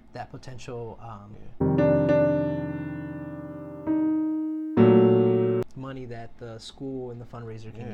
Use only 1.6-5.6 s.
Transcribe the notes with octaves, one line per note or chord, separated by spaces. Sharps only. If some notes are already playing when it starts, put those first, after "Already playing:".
Already playing: F2 C3 D#3 G3
D4
D4
D#4
A#2 F#3 A3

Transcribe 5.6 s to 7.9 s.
money that the school and the fundraiser can Yeah.